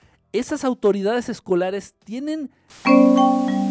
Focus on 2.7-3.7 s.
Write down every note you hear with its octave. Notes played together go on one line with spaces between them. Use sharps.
G3 B3 C#4 C5 D5
G5 C#6
G3